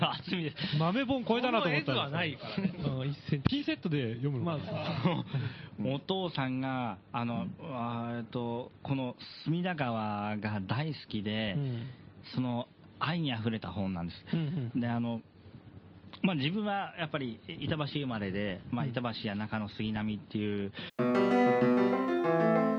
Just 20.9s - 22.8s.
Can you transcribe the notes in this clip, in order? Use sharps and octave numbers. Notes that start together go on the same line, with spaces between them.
B2
G3
B3
B2
B2
G3
C4
F4
E3
A3
C4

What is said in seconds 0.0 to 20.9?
あ厚み。です。豆本超えたなと思ったこの絵図はないから。ねピンセットで読むのまかあお父さんが、あの、あーえっと、この隅田川が大好きで、うん。その愛に溢れた本なんです。うんうん。で、あの、まあ自分はやっぱり板橋生まれで、まあ板橋や中野杉並っていう